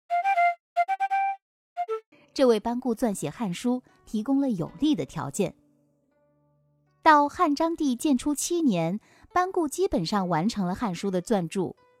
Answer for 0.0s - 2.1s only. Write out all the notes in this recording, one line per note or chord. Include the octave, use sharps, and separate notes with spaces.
F5
G5
F5
F5
G5
G5
G5
F5
A4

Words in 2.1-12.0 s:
这为班固撰写《汉书》提供了有利的条件。到汉章帝建初七年，班固基本上完成了《汉书》的撰著，